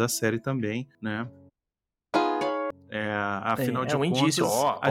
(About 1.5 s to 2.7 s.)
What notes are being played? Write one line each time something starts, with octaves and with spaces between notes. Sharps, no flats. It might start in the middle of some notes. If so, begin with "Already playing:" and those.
B3 D#4 F4 G#4 G#5
C#5 F5 B5